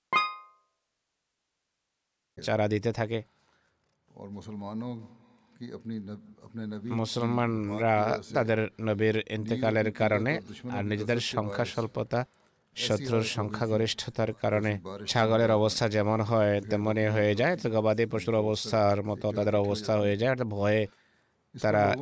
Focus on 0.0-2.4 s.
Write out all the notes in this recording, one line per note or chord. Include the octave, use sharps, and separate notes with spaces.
C6 D#6